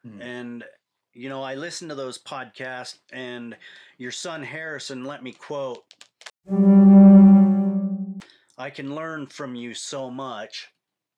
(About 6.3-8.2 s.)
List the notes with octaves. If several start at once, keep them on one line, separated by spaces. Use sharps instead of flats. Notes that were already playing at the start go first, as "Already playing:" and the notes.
F#3 G3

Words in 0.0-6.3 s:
Mm. And, you know, I listened to those podcasts, and your son Harrison let me quote,